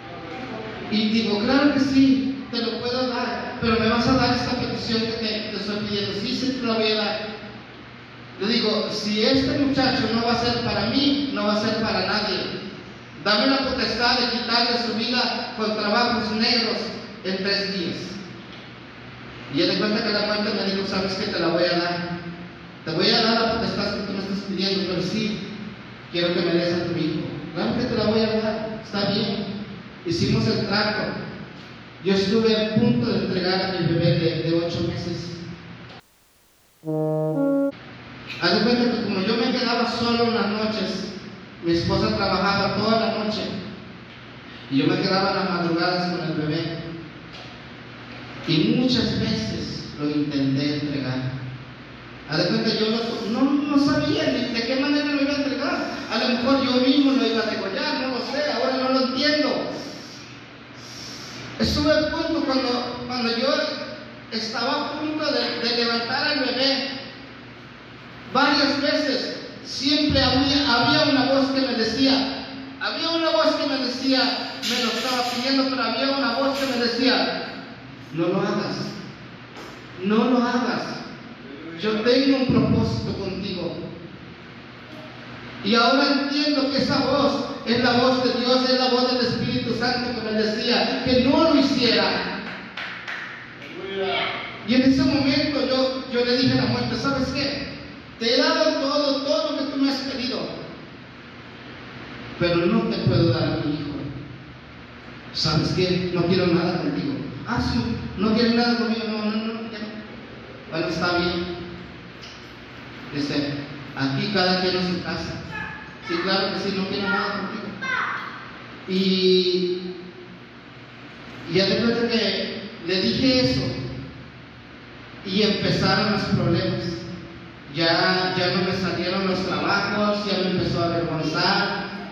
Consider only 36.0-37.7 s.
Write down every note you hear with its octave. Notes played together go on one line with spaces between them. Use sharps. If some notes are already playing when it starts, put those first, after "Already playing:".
D#3
C#4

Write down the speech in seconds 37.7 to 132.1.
Haz cuenta que como yo me quedaba solo en las noches, mi esposa trabajaba toda la noche y yo me quedaba en las madrugadas con el bebé. Y muchas veces lo intenté entregar. Cuenta, yo no, no sabía ni de qué manera lo iba a entregar. A lo mejor yo mismo lo iba a degollar, no lo sé, ahora no lo entiendo. Estuve a punto cuando, cuando yo estaba a punto de, de levantar al bebé, varias veces siempre había, había una voz que me decía, había una voz que me decía, me lo estaba pidiendo, pero había una voz que me decía, no lo hagas, no lo hagas, yo tengo un propósito contigo. Y ahora entiendo que esa voz es la voz de Dios, es la voz del Espíritu Santo que me decía que no lo hiciera. Y en ese momento yo, yo le dije a la muerte, ¿sabes qué? Te he dado todo, todo lo que tú me has pedido, pero no te puedo dar a mi hijo. ¿Sabes qué? No quiero nada contigo. Ah, sí, no quiero nada conmigo, no, no, no, no. Bueno, está bien. Dice, aquí cada quien en su casa. Sí, claro que sí, no quiero nada contigo. Y, ya de cuenta que le dije eso y empezaron los problemas. Ya, ya no me salieron los trabajos, ya me empezó a avergonzar,